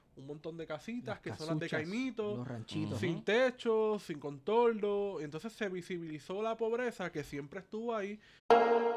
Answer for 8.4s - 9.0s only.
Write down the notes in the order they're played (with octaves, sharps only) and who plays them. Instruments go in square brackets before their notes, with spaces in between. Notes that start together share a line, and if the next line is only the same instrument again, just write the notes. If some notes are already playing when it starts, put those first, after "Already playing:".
[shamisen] A#3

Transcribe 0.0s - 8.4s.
un montón de casitas Las que son las de Caimito, Los ranchitos. sin techo, sin contorno. Y entonces se visibilizó la pobreza que siempre estuvo ahí.